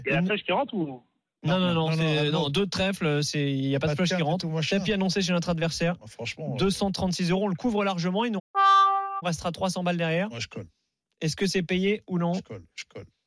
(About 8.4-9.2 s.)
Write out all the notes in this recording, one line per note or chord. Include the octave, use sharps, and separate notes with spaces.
G4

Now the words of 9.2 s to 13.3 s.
restera 300 balles derrière. moi je colle. Est-ce que c'est payé ou non Je colle. Je colle.